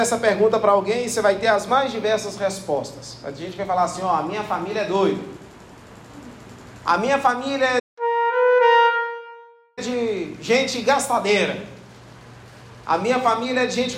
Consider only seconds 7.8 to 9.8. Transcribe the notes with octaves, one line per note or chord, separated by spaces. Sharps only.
A#4
B4
A#4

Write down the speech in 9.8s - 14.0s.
de gente gastadeira. A minha família é de gente